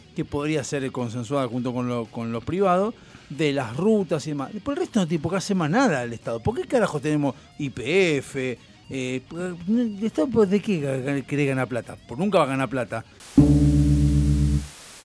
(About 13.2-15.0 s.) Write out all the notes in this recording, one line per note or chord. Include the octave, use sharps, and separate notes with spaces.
C#2 D3 C#4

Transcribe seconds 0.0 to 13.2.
que podría ser consensuada junto con lo, con lo privado, de las rutas y demás. Por el resto no tiene por qué hacer más nada el Estado. ¿Por qué carajo tenemos IPF? Eh, ¿El Estado de qué quiere ganar plata? Por nunca va a ganar plata.